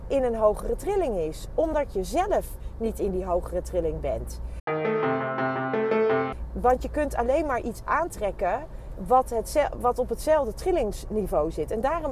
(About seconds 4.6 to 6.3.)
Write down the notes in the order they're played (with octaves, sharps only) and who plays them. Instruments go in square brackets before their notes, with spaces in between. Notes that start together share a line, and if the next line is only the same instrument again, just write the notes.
[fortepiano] D#3
A3
C3
C3
C3
C3
A3
A3
C3